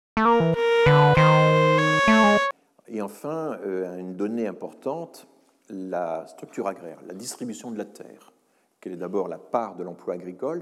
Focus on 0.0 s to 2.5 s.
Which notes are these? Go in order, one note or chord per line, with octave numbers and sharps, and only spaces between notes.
A3
A#3 A#4
E3
A#4
D3 B4
D#3 C5
C#5
A3
G#3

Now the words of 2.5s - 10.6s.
Et enfin, euh, une donnée importante, la structure agraire, la distribution de la terre. Quelle est d'abord la part de l'emploi agricole?